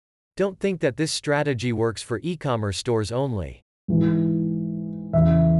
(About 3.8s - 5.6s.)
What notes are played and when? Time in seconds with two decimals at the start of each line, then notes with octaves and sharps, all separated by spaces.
3.88 G#2 E3
5.13 E2 C#3 E3 E5